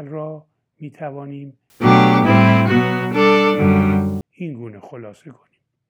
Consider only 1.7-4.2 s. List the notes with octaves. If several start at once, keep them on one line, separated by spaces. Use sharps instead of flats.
B2 F#3 A3 D4 G4
A2 G3 C4 E4
B2 F#3 B3 F#4
G3 D4 A4 D5
F#2 D3 G3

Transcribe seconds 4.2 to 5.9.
این گونه خلاصه کنیم